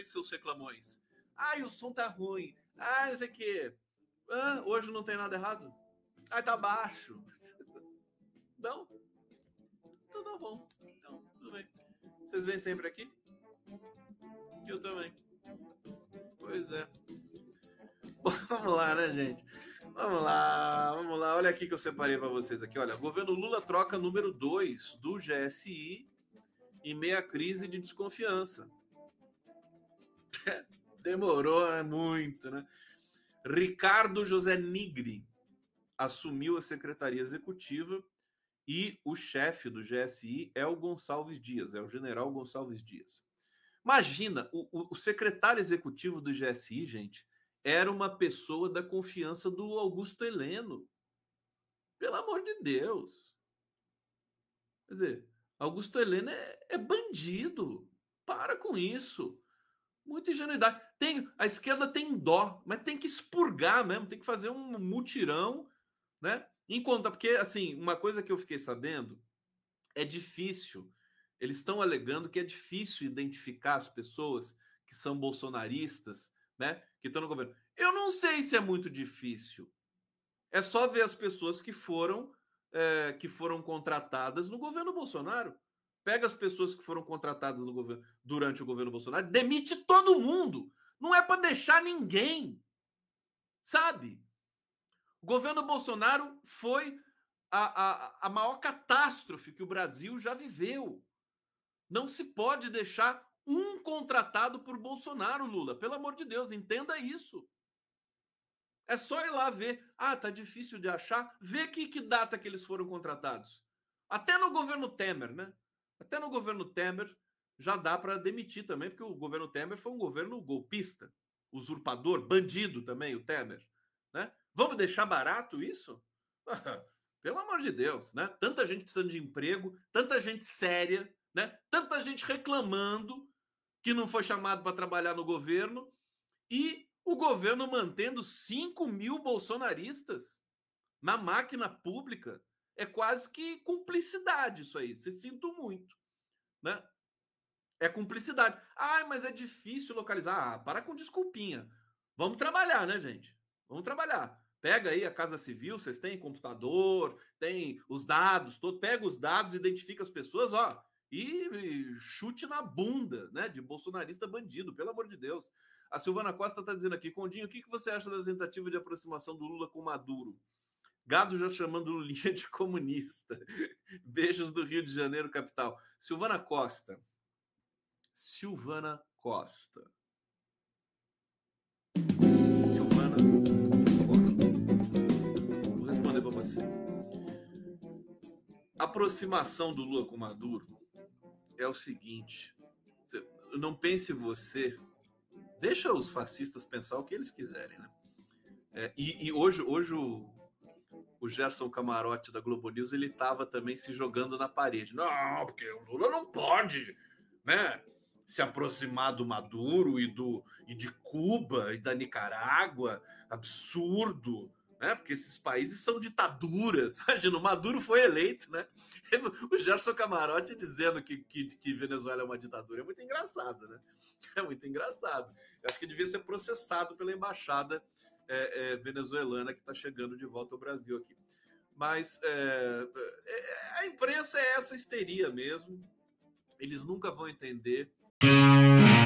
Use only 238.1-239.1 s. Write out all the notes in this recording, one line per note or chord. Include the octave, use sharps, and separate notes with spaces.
C#3
G#2
A#2